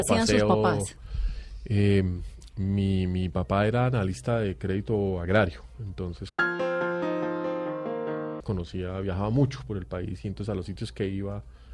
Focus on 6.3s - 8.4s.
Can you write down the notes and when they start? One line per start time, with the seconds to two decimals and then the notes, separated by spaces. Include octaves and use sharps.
6.38 F3 F6 G#6
6.59 C4
6.81 F3
7.02 D#4
7.22 F3
7.44 C4
7.66 D#3
7.86 A#3
8.07 D#3